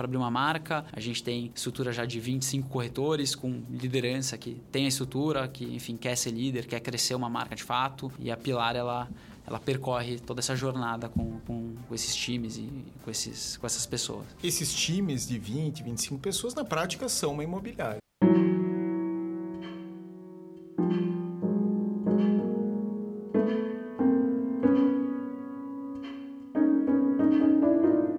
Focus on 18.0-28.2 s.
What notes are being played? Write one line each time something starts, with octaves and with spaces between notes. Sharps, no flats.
E3 F#3
F3 G3
F#3 G#3
F#3 G#3
G#3 A#3
A3 B3
A#3 C4
B3 C#4
C#4 D#4
B3 C#4
C#4 D#4
C#4 D#4
D4 E4
D#4 F4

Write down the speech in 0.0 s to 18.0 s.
para abrir uma marca. A gente tem estrutura já de 25 corretores com liderança que tem a estrutura, que, enfim, quer ser líder, quer crescer uma marca de fato. E a Pilar, ela ela percorre toda essa jornada com, com, com esses times e com, esses, com essas pessoas. Esses times de 20, 25 pessoas, na prática, são uma imobiliária.